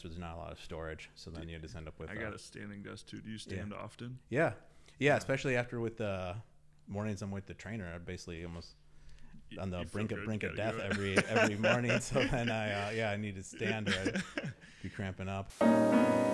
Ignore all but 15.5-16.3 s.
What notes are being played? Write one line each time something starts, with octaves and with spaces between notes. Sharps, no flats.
A#2 G3 A#3 C#4 D#4
A#2 G3 A#3 B3 C#4